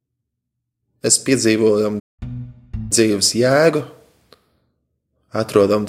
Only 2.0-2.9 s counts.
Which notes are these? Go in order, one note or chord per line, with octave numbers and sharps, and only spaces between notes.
B2
A2